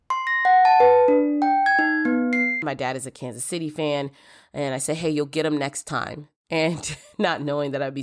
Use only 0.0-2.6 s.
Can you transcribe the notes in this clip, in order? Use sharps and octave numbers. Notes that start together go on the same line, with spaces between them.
C6
A#6
F#5
A5
B4
D4
G5
G#6
D#4
B3
C7